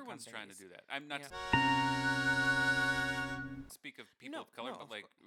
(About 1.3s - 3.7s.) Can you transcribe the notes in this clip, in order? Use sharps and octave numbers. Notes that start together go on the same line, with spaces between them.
F#4 A#4 C#5
C3 C4 C#4 A#5 F#6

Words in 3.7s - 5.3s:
speak of people No, of color, no, but like,